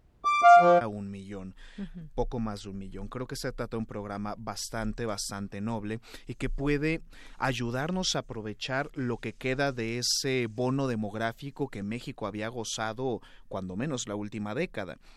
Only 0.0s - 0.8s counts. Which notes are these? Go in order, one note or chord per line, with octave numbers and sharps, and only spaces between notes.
D6
F5
F3